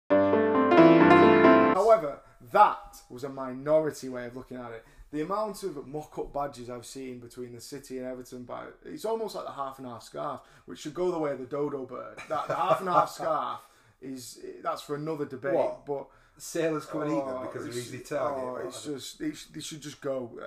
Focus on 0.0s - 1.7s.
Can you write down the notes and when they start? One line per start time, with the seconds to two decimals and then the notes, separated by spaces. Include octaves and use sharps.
0.10 G2 D4
0.33 A3
0.55 C4
0.71 F4
0.77 E3 E4
1.00 G2
1.10 F4
1.22 A3
1.44 C4 E4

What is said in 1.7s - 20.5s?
However, that was a minority way of looking at it. The amount of mock-up badges I've seen between the City and Everton, by it's almost like the half and half scarf, which should go the way of the dodo bird. That the half and half scarf is that's for another debate. What? But Sailors come and eat them oh, because they're it's- easy target. Oh, it's just they, sh- they should just go.